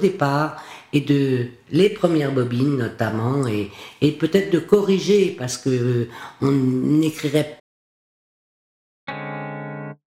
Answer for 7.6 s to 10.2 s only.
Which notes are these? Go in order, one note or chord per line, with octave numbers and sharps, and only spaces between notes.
D3 G#3 C4 C#4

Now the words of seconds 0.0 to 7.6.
départ et de les premières bobines notamment et, peut-être de corriger parce que euh, on n'écrirait